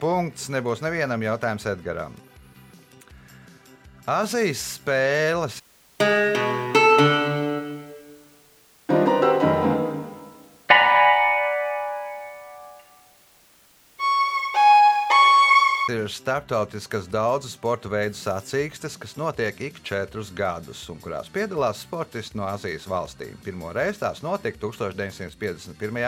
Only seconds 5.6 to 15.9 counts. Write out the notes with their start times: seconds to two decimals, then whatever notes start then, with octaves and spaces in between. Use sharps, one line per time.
6.00 G#3
6.35 B2
6.75 A4
6.98 D3
8.89 D#3 G3 C4 D4 D#4 F4
9.05 C4 B4 D5 A#5
9.22 F#4 G4 C5 F#5 E6
9.40 F1 D#3 A#4 D#5 B5
9.61 D#3 G#3 A#3 B3
10.70 D5 F#5 G#5 A#5 B5
14.01 C#6
14.55 G#5
15.11 C#6